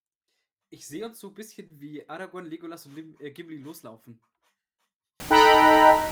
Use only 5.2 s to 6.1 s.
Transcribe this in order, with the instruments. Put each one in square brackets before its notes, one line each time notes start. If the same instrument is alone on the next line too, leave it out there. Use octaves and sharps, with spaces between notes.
[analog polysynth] D#4 A4 G5 A#5 B5 F#6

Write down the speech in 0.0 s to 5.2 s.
Ich sehe uns so ein bisschen wie Aragorn, Legolas und Lim äh, Gimli loslaufen.